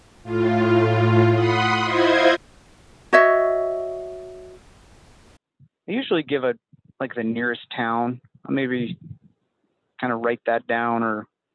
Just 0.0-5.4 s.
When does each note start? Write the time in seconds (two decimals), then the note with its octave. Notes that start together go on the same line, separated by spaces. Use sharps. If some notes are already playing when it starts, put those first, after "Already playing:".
0.23 A2 F4
1.33 F#5 B5 C6 D#6
1.83 E4 F4 C5 D#5 G#6
3.13 F#4 C#5 D#5 E5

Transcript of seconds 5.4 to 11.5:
I usually give a like the nearest town. I Maybe kind of write that down or